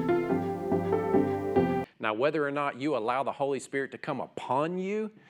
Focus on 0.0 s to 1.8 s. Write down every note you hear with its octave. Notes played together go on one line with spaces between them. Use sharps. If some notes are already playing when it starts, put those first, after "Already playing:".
Already playing: C3 E3 B3 A4
F4
G2 F3 C4 G4
G2 F3 C4 G4
A4
G2 D3 G3 C4 G4
F2 C3 F3 B3 G4